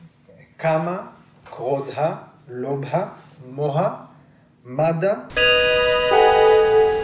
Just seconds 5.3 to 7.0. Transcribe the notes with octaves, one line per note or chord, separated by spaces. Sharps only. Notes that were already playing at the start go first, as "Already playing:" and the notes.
B4 D#5 B5 G#6 D#7 F7
G4 A4 F#5 G#5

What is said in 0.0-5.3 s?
קמה, קרודה, לובהה, מוהה, מדה